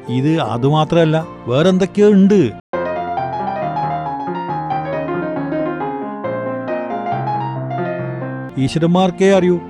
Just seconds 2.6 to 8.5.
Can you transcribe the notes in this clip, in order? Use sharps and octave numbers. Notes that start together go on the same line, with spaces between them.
F2 C5
D#5
F2 F5
F5
C3 G5
G#5
G3
G5
D#5
D#2 F5
G#5
D#2
F5
C#3 G#5
G#5
F3
A#5
D#2 G#5
D#2 G5
C#5
C#3 D#5
F4
F3
D#4
D#2 C#4
D#4
C4
F4
C#3 G#4
G#3
A#1 C5
C4
A#2 D#5
G#3 F5
F5
C2 G5
G#5
C2
A#5
C3
F5
F3
D#5
C2
C4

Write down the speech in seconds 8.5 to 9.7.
ഈശ്വരന്മാർക്കേ അറിയൂ.